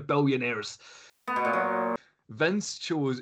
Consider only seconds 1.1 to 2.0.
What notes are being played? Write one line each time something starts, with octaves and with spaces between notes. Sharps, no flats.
B3
B2
A#2
F#3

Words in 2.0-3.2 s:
Vince chose